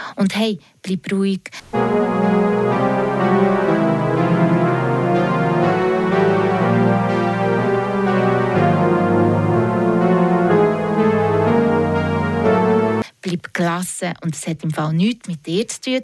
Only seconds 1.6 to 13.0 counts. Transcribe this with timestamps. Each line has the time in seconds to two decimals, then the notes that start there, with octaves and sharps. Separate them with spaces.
1.73 B2 F#3 G#3 A#3 G#4
2.22 G#3 G#4
2.70 C3 F3 G3 G#3 G4
3.19 F#3 F#4
3.67 C3 D#3 E3 G#3 E4
4.16 F3 F4
4.65 C3 D#3 F#3 A#3
5.14 F3 F4
5.62 A2 E3 F#3 A3 F#4
6.11 G3 G4
6.60 A#2 F3 A#3
7.09 G3 G4
7.57 B2 G#3
8.06 F#3 F#4
8.54 G#2 D#3 F3 F#3 A#3 F4
9.52 A#2 F#3 A3
10.00 F#3 F#4
10.49 G#2 E3 G#3 A3 G#4
10.97 A3 A4
11.46 F#2 D#3 G#3 A#3 A#4
11.95 A#3 A#4
12.43 A2 F#3 A3 A#3 A4